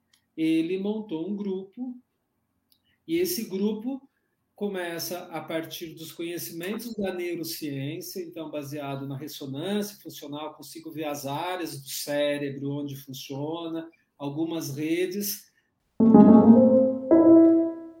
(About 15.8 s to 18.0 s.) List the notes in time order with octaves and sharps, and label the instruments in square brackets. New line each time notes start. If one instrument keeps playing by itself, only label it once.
[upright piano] A3
G#3
A3
A#3
C4
E4